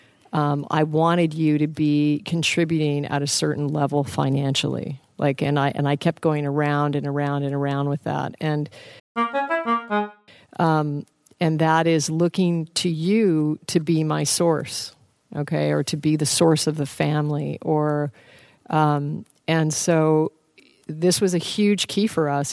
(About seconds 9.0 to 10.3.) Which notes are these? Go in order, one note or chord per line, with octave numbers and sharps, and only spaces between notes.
A#3
C#4
E4
A#3
G#3